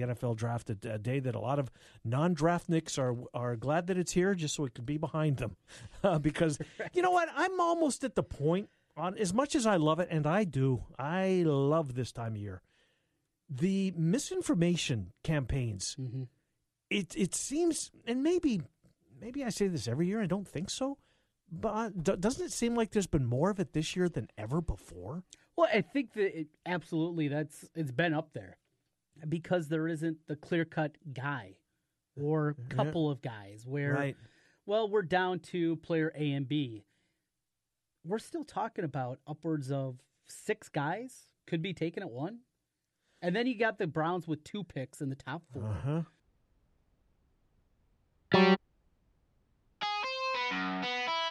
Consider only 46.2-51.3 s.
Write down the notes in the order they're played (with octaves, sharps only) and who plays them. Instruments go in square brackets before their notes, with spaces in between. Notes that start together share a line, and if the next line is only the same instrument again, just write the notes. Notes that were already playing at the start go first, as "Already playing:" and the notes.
[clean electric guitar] F#3 [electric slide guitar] G3
[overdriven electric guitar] G#4
C5
B3
F#2
B3
E4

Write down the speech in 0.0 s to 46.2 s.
NFL draft, a, a day that a lot of non-draft nicks are are glad that it's here, just so we can be behind them. Uh, because you know what, I'm almost at the point on as much as I love it, and I do, I love this time of year. The misinformation campaigns it it seems, and maybe maybe I say this every year. I don't think so, but doesn't it seem like there's been more of it this year than ever before? Well, I think that it, absolutely that's it's been up there because there isn't the clear cut guy or couple of guys where Right. well we're down to player A and B. We're still talking about upwards of six guys could be taken at one, and then you got the Browns with two picks in the top 4 Uh huh.